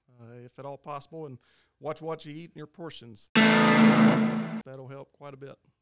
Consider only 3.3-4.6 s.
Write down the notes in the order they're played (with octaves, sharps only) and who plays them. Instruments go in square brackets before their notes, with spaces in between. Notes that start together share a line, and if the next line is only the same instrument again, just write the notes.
[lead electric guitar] E2 A3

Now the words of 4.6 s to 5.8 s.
That'll help quite a bit.